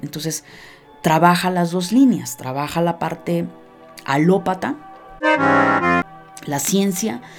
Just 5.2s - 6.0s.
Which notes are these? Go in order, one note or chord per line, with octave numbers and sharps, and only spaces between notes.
D#4 C5 D5
G#2 E3 G3 C4 C#4
F2 F3 C4 F4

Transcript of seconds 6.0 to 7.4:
la ciencia,